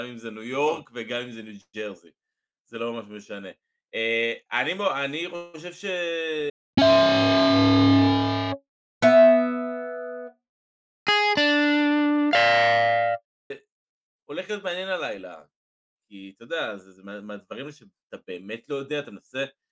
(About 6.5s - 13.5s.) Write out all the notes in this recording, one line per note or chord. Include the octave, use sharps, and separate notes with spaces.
C#4 E5
B3 E5
G#4
D4
D5 F5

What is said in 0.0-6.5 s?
אם זה ניו יורק נכון. וגם אם זה ניו ג'רזי, זה לא ממש משנה. אני, אני חושב